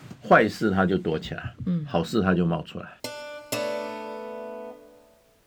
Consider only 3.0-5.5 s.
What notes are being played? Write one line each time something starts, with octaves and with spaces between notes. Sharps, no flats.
D4
A3 B3 D4 C#5 D5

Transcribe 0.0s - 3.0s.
坏事他就躲起来，嗯，好事他就冒出来，